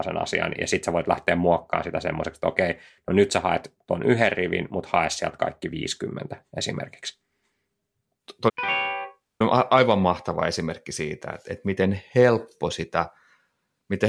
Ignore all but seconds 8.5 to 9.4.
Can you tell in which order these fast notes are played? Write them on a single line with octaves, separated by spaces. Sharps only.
B4 G4 C#5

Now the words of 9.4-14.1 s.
on aivan mahtava esimerkki siitä, että, että miten helppo sitä miten